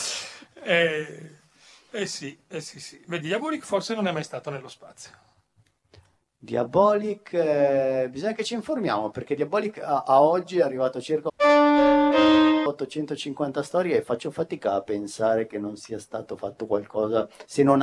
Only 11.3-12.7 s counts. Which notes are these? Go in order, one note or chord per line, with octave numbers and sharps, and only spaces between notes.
D4 D5
C#5
D#4 C5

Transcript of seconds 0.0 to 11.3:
eh, eh sì, eh sì, sì. Vedi, Diabolic forse non è mai stato nello spazio. Diabolic, eh, bisogna che ci informiamo perché Diabolic a, a oggi è arrivato a circa